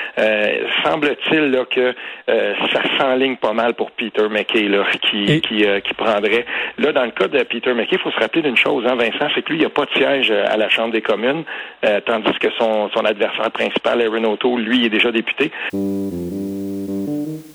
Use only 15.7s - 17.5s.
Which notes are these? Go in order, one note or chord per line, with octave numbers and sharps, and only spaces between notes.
G2
F2
G2
G2
D3
D#3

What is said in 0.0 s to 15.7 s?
Euh, semble-t-il là, que euh, ça s'enligne pas mal pour Peter McKay là, qui, Et- qui, euh, qui prendrait. Là, dans le cas de Peter McKay, il faut se rappeler d'une chose, hein, Vincent, c'est que lui, il n'y a pas de siège euh, à la Chambre des communes, euh, tandis que son, son adversaire principal, Aaron O'Toole, lui, il est déjà député.